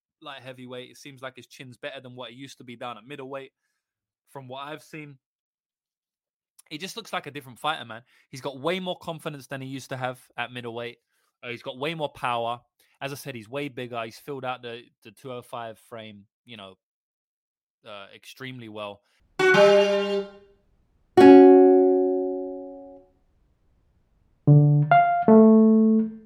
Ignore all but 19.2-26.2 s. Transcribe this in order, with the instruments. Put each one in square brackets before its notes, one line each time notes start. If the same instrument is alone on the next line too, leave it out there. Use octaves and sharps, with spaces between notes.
[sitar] F#4
G3
[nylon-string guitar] C#4 F#4
[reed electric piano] D3
F5
A3